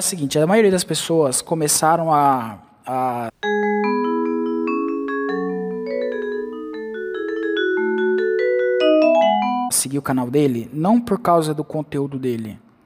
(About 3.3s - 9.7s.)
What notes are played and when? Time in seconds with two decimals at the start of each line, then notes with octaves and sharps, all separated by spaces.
3.43 G#3 G#4
3.63 G#3
3.84 B3
4.04 E4
4.26 B3
4.46 E4
4.67 C#4
4.88 C#4
5.08 C#4 G#4
5.29 F#3 A4
5.49 B3
5.71 B3
5.86 C#5
5.91 F#4 B4
6.02 A4
6.12 B3 G#4
6.22 G#4
6.32 D#4 A4
6.53 D#4
6.73 A3 A4
6.94 F#4
7.15 E4 G#4
7.29 A4
7.36 E4
7.43 G#4
7.56 E4 F#4
7.77 A3
7.98 F#4
8.18 F#4 A4
8.39 F#4 B4
8.59 F#4
8.80 D#4 D#5
9.02 B3 E5
9.15 G#5
9.21 G#3 F#5
9.42 B3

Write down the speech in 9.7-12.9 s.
seguir o canal dele não por causa do conteúdo dele.